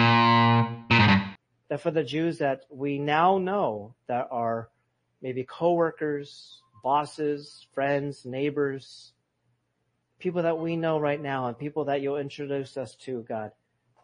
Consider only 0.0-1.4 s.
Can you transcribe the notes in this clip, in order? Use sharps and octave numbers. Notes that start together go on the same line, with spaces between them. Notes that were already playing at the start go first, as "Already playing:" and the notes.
Already playing: A#2
A#2
G#2
G2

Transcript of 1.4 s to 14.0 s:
That for the Jews that we now know that are maybe coworkers, bosses, friends, neighbors, people that we know right now and people that you'll introduce us to, God.